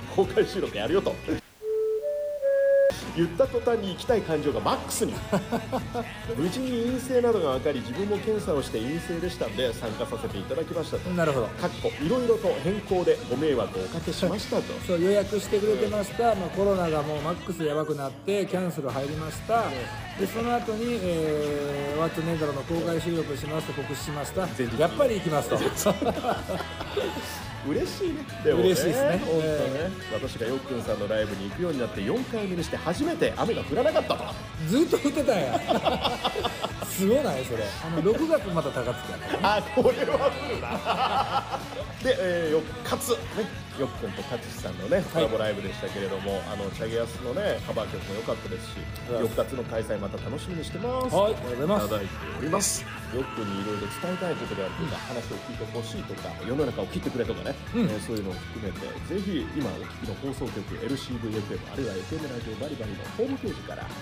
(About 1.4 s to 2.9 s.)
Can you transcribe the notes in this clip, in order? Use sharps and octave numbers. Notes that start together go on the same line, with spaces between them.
A4
D5
C#5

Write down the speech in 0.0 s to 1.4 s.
公開収録やるよと